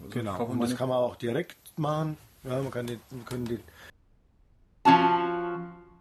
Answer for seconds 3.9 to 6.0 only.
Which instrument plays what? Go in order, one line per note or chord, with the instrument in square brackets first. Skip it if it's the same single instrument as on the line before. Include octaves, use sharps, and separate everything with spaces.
[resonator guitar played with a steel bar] F3 C#4 F#4 A5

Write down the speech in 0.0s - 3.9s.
Also Genau. Und das kann man auch direkt machen. Ja, man kann den, wir können den,